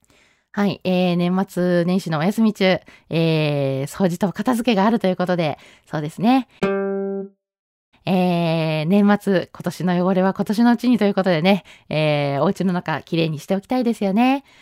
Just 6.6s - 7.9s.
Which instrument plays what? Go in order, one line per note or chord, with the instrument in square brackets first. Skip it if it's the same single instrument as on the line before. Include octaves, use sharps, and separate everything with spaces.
[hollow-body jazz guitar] G3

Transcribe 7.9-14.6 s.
えー、年末、今年の汚れは今年のうちにということでね、えー、お家の中きれいにしておきたいですよね。